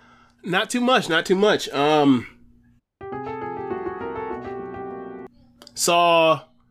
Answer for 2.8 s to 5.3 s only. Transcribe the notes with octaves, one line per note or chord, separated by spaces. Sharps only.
G4
C3 G#4
A4
F3 G#4
G4
C2 F#4
F#4
C2 A#4
A4
B2 F#4
G4
F#3
G4
A#3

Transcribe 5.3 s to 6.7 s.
saw